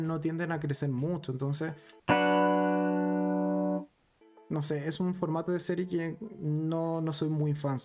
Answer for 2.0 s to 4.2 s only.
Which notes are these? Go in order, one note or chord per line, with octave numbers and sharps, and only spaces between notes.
F#3 D4 B4 F#5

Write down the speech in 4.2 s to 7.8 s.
no sé, es un formato de serie que no, no soy muy fan.